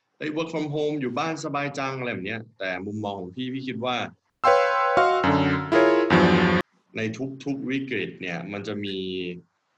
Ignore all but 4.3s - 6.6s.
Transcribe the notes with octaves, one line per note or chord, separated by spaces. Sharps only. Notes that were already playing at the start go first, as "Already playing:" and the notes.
B4 C#5 F5 G5 C6 E6
F#4 D#5 F5 C6 C#6 F6
F#2 D3
E4 F4 G#4 A#4 C#5
E2 G2 F3 F#3